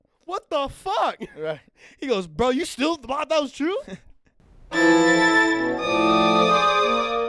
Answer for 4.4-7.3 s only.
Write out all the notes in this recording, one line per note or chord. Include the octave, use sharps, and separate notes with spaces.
E3 F3 E4 A6
A4
B2 C#4
A2 F3 D5 D#6
G#4 C5
A#3